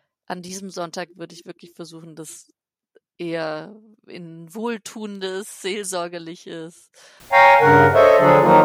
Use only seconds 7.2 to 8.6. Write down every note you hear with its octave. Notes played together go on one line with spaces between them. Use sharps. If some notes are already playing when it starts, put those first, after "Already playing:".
C#5 F5 G5 G#5 A#5
G2 C#3 A#4 F#5
A4 C5 C#5 D#5 E5
D3 F3 F#3 D4 G#4 A4
D#3 F3 F#3 A#3 D#4 F4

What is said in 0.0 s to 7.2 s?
an diesem Sonntag würde ich wirklich versuchen, das eher in wohltuendes, seelsorgerliches,